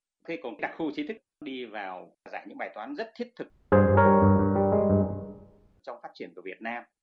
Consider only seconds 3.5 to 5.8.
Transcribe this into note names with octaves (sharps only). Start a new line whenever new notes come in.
G2 G#4 C5
G2
A#4 C#5
G3
G2
G2
G3
G#3
G2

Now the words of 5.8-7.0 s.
trong phát triển của Việt Nam.